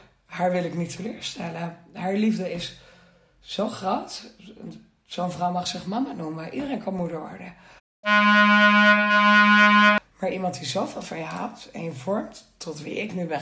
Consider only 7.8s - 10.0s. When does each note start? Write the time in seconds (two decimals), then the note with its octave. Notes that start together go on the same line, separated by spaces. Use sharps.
8.05 G#3
9.08 G#3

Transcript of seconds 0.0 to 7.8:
haar wil ik niet teleurstellen. Haar liefde is zo groot. Zo'n vrouw mag zich mama noemen. Iedereen kan moeder worden.